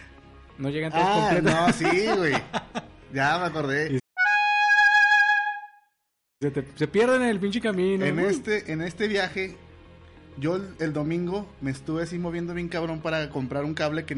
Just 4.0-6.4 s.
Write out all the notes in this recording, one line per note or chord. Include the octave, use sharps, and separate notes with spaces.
F#5
G#5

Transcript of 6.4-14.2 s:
se, te- se pierden en el pinche camino. En este, en este viaje, yo el, el domingo me estuve así moviendo bien cabrón para comprar un cable que